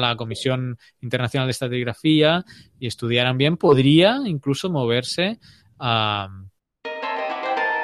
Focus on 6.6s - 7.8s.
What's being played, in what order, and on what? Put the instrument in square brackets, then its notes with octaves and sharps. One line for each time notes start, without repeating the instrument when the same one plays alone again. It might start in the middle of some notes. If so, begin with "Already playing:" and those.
[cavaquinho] A#4 D#5
C#5 E5 A5 C6
G4 D#5
E4 F#5 D6
C5 G5
A#4 D#5 A5